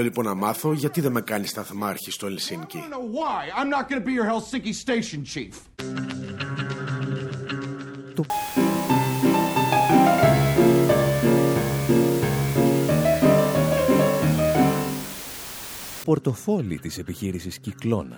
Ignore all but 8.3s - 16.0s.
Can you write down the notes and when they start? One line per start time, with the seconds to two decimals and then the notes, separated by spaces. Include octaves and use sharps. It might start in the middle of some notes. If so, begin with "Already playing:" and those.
Already playing: G#5
8.56 E3 G3 C4
8.90 C3 A5
9.23 E3 G3 C4
9.34 A5
9.56 C3 A5
9.72 G#5
9.89 E3 G3 C4 G5
10.06 F5
10.18 F5
10.22 C#2 E5
10.56 C#3 F3 A#3
10.89 C#2 D5
11.23 C#3 F3 A#3
11.56 C#2
11.89 C#3 F3 A#3
12.22 C#2
12.55 C#3 F3 A#3
12.89 D#2 D5
13.05 E5
13.22 D3 G3 C4 D#5
13.38 D5
13.55 D#2 C#5
13.72 C#5
13.77 C5
13.88 D3 G3 C4
13.99 C#5
14.22 D#2
14.38 D#5
14.55 D3 G3 C4 F#5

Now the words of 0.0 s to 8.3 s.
λοιπόν να μάθω γιατί δεν με κάνει σταθμάρχη στο Ελσίνκι. Το